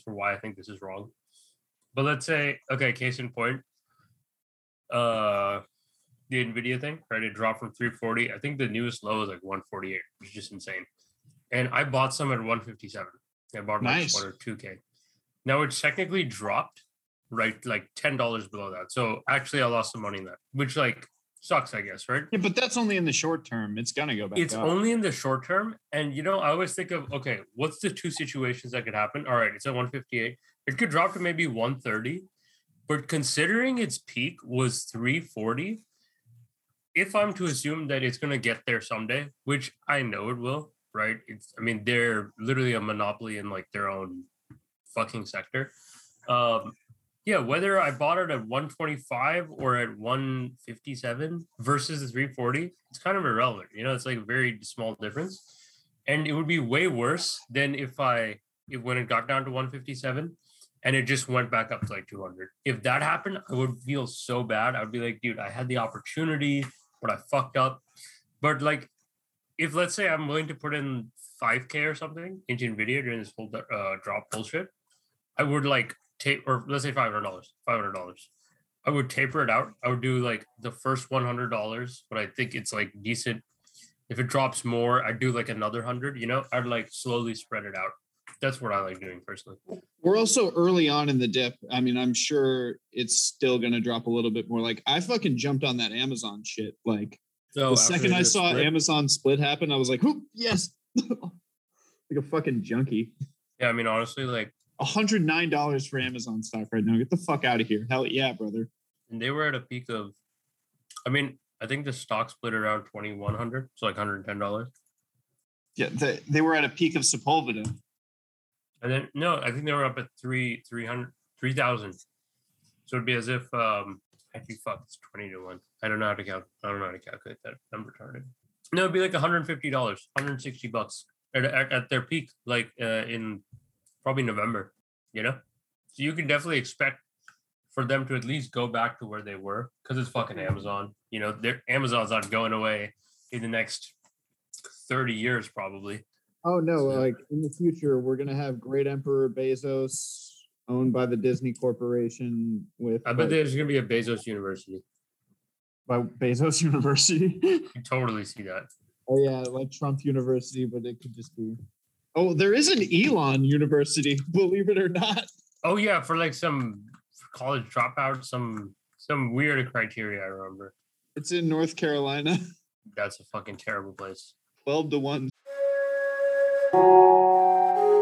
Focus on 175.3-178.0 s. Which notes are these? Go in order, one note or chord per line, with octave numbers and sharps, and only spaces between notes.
C#5
F#3 G#5
G5
G#4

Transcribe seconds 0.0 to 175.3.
for why I think this is wrong. But let's say, okay, case in point, uh, the Nvidia thing, right? It dropped from 340. I think the newest low is like 148, which is just insane. And I bought some at 157. I bought like Nice. one or two K. Now it's technically dropped, right? Like ten dollars below that. So actually, I lost some money in that, which like sucks, I guess, right? Yeah, but that's only in the short term. It's gonna go back. It's up. only in the short term, and you know, I always think of okay, what's the two situations that could happen? All right, it's at 158. It could drop to maybe 130, but considering its peak was 340, if I'm to assume that it's going to get there someday, which I know it will, right? It's I mean they're literally a monopoly in like their own fucking sector. Um, yeah, whether I bought it at 125 or at 157 versus the 340, it's kind of irrelevant. You know, it's like a very small difference. And it would be way worse than if I if when it got down to 157 and it just went back up to like 200. If that happened, I would feel so bad. I would be like, dude, I had the opportunity, but I fucked up. But like, if let's say I'm willing to put in 5K or something into NVIDIA during this whole uh, drop bullshit, I would like tape, or let's say $500, $500. I would taper it out. I would do like the first $100, but I think it's like decent. If it drops more, I'd do like another 100, you know, I'd like slowly spread it out that's what I like doing personally. We're also early on in the dip. I mean, I'm sure it's still going to drop a little bit more. Like I fucking jumped on that Amazon shit. Like so the second I saw split. Amazon split happen, I was like, "Whoop, yes, like a fucking junkie. Yeah, I mean, honestly, like hundred nine dollars for Amazon stock right now. Get the fuck out of here. Hell yeah, brother. And they were at a peak of, I mean, I think the stock split around twenty one hundred, so like hundred and ten dollars. Yeah, they, they were at a peak of Sepulveda. And then no, I think they were up at three, 300, 3,000. So it'd be as if um actually fuck, it's 20 to 1. I don't know how to count. I don't know how to calculate that number retarded. No, it'd be like $150, 160 bucks at, at, at their peak, like uh, in probably November, you know? So you can definitely expect for them to at least go back to where they were because it's fucking Amazon. You know, their Amazon's not going away in the next 30 years, probably. Oh no! So, like in the future, we're gonna have Great Emperor Bezos owned by the Disney Corporation. With I bet there's gonna be a Bezos University. By Bezos University. you totally see that. Oh yeah, like Trump University, but it could just be. Oh, there is an Elon University, believe it or not. Oh yeah, for like some college dropout, some some weird criteria. I remember. It's in North Carolina. That's a fucking terrible place. 12 to 1